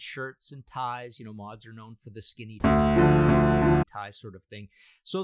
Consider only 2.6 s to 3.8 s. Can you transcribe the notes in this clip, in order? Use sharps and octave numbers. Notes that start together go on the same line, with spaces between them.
D2
D3 F3
D2
D3 F3